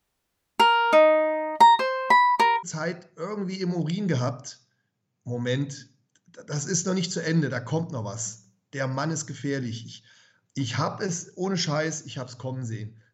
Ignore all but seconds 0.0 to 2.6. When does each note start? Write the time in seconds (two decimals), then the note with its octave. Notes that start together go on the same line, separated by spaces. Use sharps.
0.59 A#4
0.93 D#4
1.60 A#5
1.79 C5
2.10 B5
2.40 A#4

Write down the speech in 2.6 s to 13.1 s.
Zeit irgendwie im Urin gehabt, Moment, das ist noch nicht zu Ende, da kommt noch was. Der Mann ist gefährlich. Ich, ich habe es ohne Scheiß, ich habe es kommen sehen.